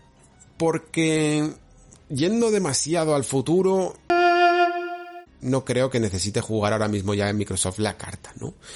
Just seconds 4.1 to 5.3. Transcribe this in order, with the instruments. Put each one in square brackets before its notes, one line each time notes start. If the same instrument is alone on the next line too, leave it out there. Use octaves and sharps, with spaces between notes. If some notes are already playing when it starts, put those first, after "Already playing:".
Already playing: [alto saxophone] F4